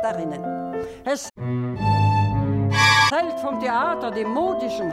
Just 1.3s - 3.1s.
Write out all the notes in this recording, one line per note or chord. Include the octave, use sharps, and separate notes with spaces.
B2
G#1 G2 A5
G#1 C#3
A5 B5 C#6 D6 G#6 A#6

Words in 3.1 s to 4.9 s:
hält vom Theater, dem modischen